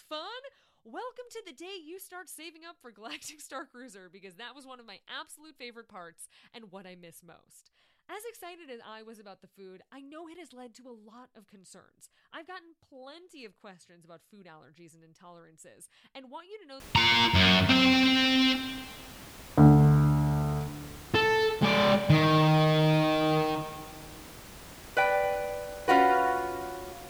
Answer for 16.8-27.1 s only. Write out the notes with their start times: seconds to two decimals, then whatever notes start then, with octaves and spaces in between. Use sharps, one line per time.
16.96 F4 A#5
17.34 F#2
17.69 C4 G5
19.58 D2
21.14 A4
21.63 G#3 D5
22.10 D#3
24.97 B4 D5 G5
25.88 C#4 F4 F#4 B4